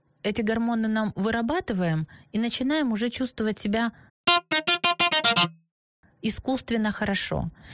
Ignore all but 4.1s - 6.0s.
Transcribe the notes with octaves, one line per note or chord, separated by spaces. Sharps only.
F4
D#4
F4
F4
F4
D#4
A#3
F3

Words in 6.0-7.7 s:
искусственно хорошо.